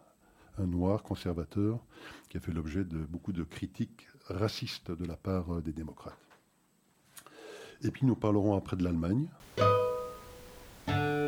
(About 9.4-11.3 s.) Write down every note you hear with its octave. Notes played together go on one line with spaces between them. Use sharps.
B4 C#5 D#5
D3 D4